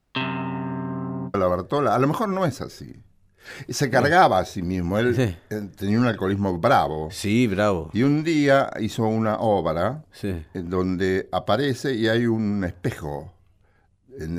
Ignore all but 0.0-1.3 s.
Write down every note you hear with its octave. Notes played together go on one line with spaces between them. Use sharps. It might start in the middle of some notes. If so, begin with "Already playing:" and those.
F#2 C3